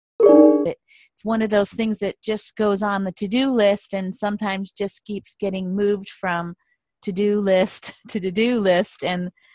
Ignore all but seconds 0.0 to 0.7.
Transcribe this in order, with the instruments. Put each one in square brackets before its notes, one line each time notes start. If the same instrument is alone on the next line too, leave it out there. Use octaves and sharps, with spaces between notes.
[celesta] A#4
G#4
D5
D#4
D4